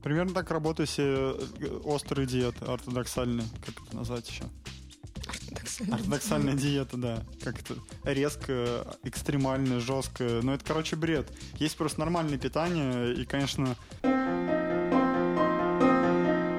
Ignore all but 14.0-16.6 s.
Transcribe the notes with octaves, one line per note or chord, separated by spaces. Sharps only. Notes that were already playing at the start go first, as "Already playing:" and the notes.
C4
F3
D#4
F3
C4 C6
F3
D#4 C6
F3
C4 D#6
F3
D#4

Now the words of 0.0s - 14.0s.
Примерно так работают все э, острые диеты, ортодоксальные, как это назвать еще? Ортодоксальная. Ортодоксальная диета, да. Как это резко, экстремально, жестко. Но это, короче, бред. Есть просто нормальное питание, и, конечно,